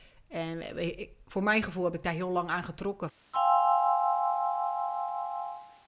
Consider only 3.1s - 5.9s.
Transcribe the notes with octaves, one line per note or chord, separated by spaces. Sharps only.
F5 G5 G#5 C6 E6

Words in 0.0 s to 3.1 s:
En ik- voor mijn gevoel heb ik daar heel lang aan getrokken.